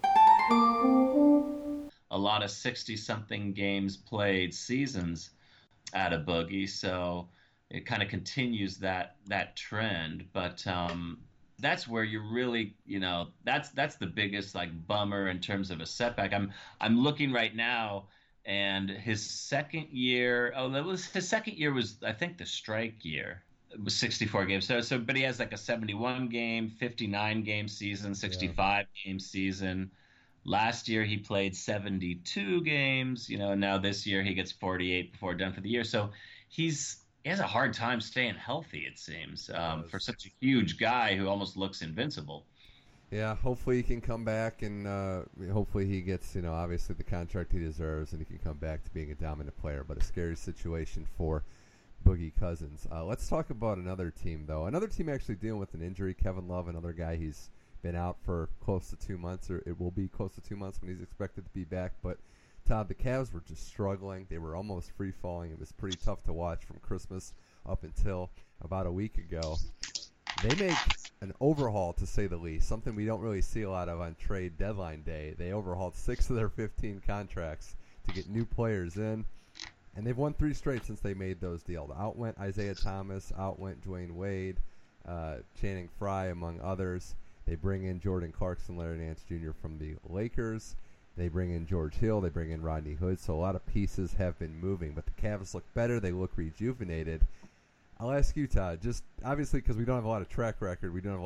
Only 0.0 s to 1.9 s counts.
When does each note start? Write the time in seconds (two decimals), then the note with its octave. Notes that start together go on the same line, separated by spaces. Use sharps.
0.04 G5
0.16 A5
0.27 A#5
0.39 C6
0.49 A#3 D6
0.81 C4
1.14 D4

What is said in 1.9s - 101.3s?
a lot of sixty something games played seasons out of Boogie. So it kind of continues that that trend. But um, that's where you really you know that's that's the biggest like bummer in terms of a setback. I'm I'm looking right now and his second year oh that was his second year was i think the strike year. It was 64 games. So so but he has like a 71 game 59 game season 65 yeah. game season. Last year he played 72 games you know now this year he gets 48 before done for the year. So he's he has a hard time staying healthy it seems um, for such a huge guy who almost looks invincible yeah, hopefully he can come back and uh, hopefully he gets, you know, obviously the contract he deserves and he can come back to being a dominant player. But a scary situation for Boogie Cousins. Uh, let's talk about another team, though. Another team actually dealing with an injury. Kevin Love, another guy, he's been out for close to two months, or it will be close to two months when he's expected to be back. But Todd, the Cavs were just struggling. They were almost free falling. It was pretty tough to watch from Christmas up until about a week ago. They make an overhaul to say the least. Something we don't really see a lot of on trade deadline day. They overhauled six of their 15 contracts to get new players in, and they've won three straight since they made those deals. Out went Isaiah Thomas, out went Dwyane Wade, uh, Channing Frye, among others. They bring in Jordan Clarkson, Larry Nance Jr. from the Lakers. They bring in George Hill. They bring in Rodney Hood. So a lot of pieces have been moving, but the Cavs look better. They look rejuvenated. I'll ask you, Todd. Just obviously because we don't have a lot of track record, we don't have a